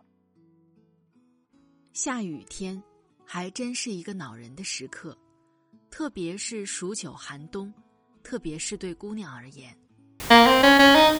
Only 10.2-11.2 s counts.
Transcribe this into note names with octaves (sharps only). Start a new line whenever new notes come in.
A#3
C4
C#4
C#4
D#4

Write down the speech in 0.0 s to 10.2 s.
下雨天，还真是一个恼人的时刻，特别是数九寒冬。特别是对姑娘而言，